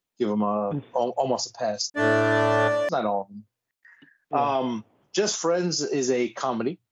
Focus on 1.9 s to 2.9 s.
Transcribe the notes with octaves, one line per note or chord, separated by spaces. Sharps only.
A2 A3 D4 D5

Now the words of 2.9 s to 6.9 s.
Not all of them. Yeah. Um, Just Friends is a comedy.